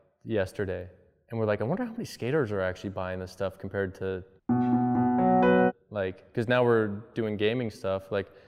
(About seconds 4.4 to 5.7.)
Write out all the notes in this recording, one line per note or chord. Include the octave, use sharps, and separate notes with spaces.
B2
B2
B2
F#3
F#3 B4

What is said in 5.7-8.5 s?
like, because now we're doing gaming stuff. Like,